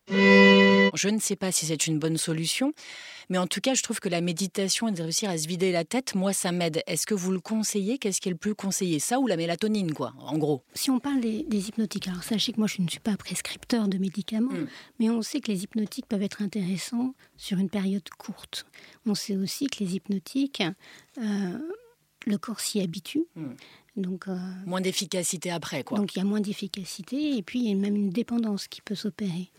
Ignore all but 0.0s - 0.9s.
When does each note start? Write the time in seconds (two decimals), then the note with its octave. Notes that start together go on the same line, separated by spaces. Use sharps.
0.12 G3 B4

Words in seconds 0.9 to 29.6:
Je ne sais pas si c'est une bonne solution, mais en tout cas, je trouve que la méditation et de réussir à se vider la tête, moi, ça m'aide. Est-ce que vous le conseillez? Qu'est-ce qui est le plus conseillé? Ça ou la mélatonine, quoi, en gros? Si on parle des, hypnotiques, alors sachez que moi, je ne suis pas prescripteur de médicaments, hmm. mais on sait que les hypnotiques peuvent être intéressants sur une période courte. On sait aussi que les hypnotiques, euh, le corps s'y habitue. Hmm. Donc, euh, moins d'efficacité après, quoi. Donc il y a moins d'efficacité et puis il y a même une dépendance qui peut s'opérer.